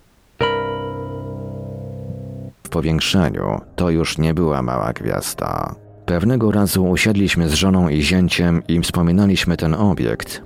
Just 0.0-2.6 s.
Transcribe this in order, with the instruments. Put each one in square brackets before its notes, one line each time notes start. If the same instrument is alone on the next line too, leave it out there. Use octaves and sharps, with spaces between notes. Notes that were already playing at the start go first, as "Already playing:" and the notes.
[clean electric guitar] C2 G2 B5 [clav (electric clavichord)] A#4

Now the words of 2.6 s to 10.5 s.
w powiększeniu. To już nie była mała gwiazda. Pewnego razu usiedliśmy z żoną i zięciem i wspominaliśmy ten obiekt.